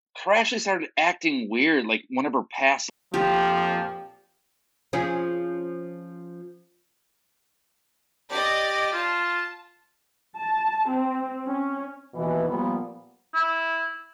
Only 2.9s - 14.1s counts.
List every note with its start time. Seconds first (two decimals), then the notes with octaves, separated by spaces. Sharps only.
3.14 F2 A#2 F3 G4
4.93 F3 C#4 G#4
8.31 G4 D5 D#5
8.93 F4 A5
10.36 A5
10.90 C4
11.45 C#4
12.14 D#2 B2 E3
12.48 A#2 F3 G3 B3
13.34 E4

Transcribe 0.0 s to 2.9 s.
Crashly started acting weird, like one of her past